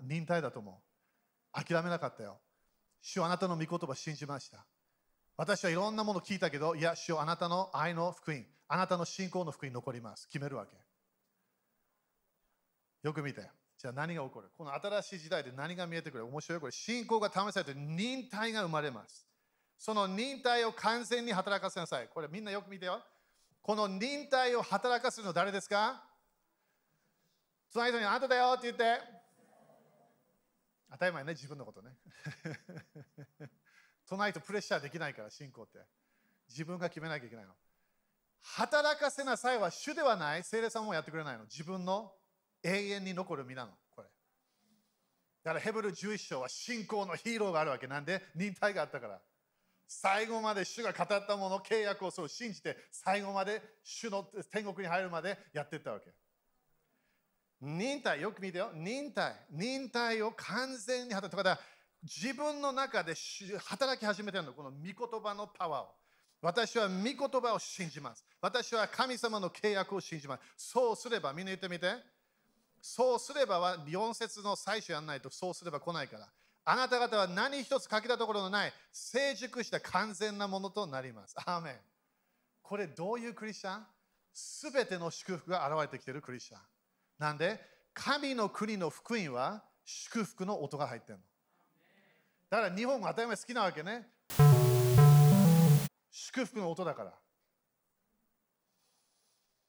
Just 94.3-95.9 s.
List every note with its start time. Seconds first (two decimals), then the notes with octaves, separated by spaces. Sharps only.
94.39 D3
94.52 B2
94.98 D3
95.32 G3
95.45 E3
95.67 D3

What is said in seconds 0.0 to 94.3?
忍耐だと思う。諦めなかったよ。主あなたの御言葉信じました。私はいろんなもの聞いたけど、いや、主はあなたの愛の福音、あなたの信仰の福音残ります。決めるわけ。よく見て。じゃあ何が起こる？この新しい時代で何が見えてくる？面白い？これ。信仰が試されて忍耐が生まれます。その忍耐を完全に働かせなさい。これみんなよく見てよ。この忍耐を働かせるの誰ですか？隣人にあんただよって言って。当たり前ね、自分のことね。隣人プレッシャーできないから、信仰って。自分が決めなきゃいけないの。働かせなさいは主ではない、聖霊さんもやってくれないの。自分の永遠に残る身なの。これ。だからヘブル11章は信仰のヒーローがあるわけなんで？忍耐があったから。最後まで主が語ったもの、契約をそう信じて、最後まで主の天国に入るまでやっていったわけ。忍耐、よく見てよ。忍耐。忍耐を完全に働く。だから自分の中で働き始めてるの、この御言葉のパワーを。私は御言葉を信じます。私は神様の契約を信じます。そうすれば、みんな言ってみて。そうすればは4節の最初やんないとそうすれば来ないから。あなた方は何一つ欠けたところのない成熟した完全なものとなります。アーメン。これどういうクリスチャン？すべての祝福が現れてきているクリスチャン。なんで、神の国の福音は祝福の音が入ってるの。だから日本が当たり前好きなわけね。